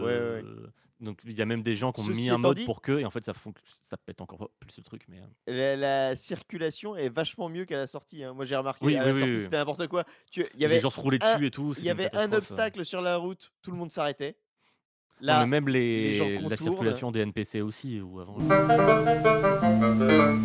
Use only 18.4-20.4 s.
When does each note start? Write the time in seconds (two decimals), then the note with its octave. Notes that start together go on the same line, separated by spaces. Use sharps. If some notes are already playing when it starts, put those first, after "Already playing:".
Already playing: C3 D#3
18.50 G3
18.69 A#3
18.78 G3
18.87 A3
19.06 A#3
19.24 A3
19.43 G3
19.62 A2 F3
19.81 A#2
19.99 C3
20.08 D#3
20.18 D3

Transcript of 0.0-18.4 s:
Ouais, ouais. Donc il y a même des gens qui ont Ceci mis un mode dit- pour que, et en fait ça, ça pète encore plus le truc. Mais euh, La, la circulation est vachement mieux qu'à la sortie. hein. Moi, j'ai remarqué Oui, à oui, la oui, sortie, c'était n'importe quoi. Tu- y les gens se roulaient un- dessus et tout. il y avait un euh. obstacle sur la route, tout le monde s'arrêtait. Là, même les, les gens la circulation des NPC aussi, avant.